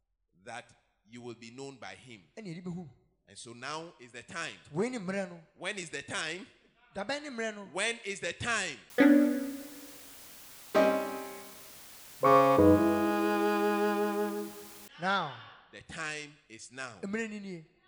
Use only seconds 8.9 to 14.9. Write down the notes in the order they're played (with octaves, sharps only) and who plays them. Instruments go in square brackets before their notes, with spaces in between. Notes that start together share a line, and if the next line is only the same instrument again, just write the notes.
[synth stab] B3 C#4 D4
[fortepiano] G3 C4 C#4 D#4 D#5
[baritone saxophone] C#3 [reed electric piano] C5 C#6 D6
[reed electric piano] F#2 D#4 B4 [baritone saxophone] G#3
[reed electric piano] E4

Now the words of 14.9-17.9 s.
now The time is now. mmerɛ ni nie